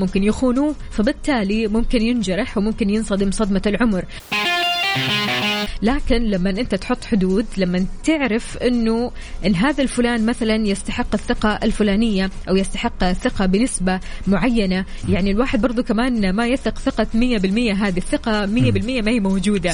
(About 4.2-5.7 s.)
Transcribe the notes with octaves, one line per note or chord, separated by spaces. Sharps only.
G#3
F4
F5
G4
C3
G#3
B2
G#3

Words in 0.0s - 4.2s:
ممكن يخونوه فبالتالي ممكن ينجرح وممكن ينصدم صدمة العمر.